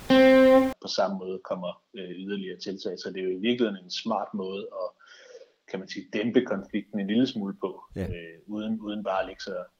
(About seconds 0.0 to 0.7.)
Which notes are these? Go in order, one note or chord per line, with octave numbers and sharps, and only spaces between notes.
C4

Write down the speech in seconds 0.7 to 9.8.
på samme måde kommer øh, yderligere tiltag. Så det er jo i virkeligheden en smart måde at kan man sige, dæmpe konflikten en lille smule på, ja. øh, uden, uden bare at lægge sig,